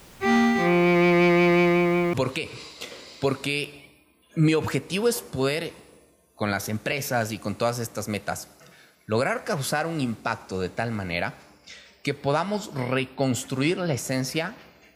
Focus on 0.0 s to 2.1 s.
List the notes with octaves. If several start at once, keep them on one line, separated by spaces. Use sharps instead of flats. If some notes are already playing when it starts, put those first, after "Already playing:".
A#3 G4
F3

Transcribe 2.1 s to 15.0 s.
¿Por qué? Porque mi objetivo es poder, con las empresas y con todas estas metas, lograr causar un impacto de tal manera que podamos reconstruir la esencia